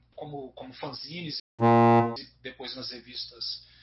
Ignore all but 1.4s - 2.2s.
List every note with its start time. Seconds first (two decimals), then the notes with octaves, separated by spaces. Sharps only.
1.61 A#2